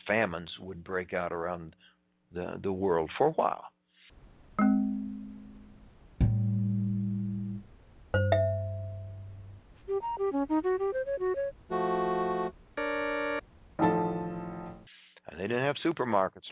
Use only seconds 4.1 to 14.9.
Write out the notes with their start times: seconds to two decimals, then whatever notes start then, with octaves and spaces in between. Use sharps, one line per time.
4.59 G#3 C4
6.21 A2 G3
8.14 G2 C5
8.32 E5
9.88 G4
10.02 A#5
10.18 G4
10.33 C#4
10.49 D#4
10.64 F#4
10.79 G4
10.93 C5
11.06 C#5
11.19 F#4
11.36 C#5
11.71 F3 A3 F#4
12.77 D4 A#4 C#5 D5
13.79 A1 D#3 F3 A4 A5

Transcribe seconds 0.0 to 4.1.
famines would break out around the the world for a while.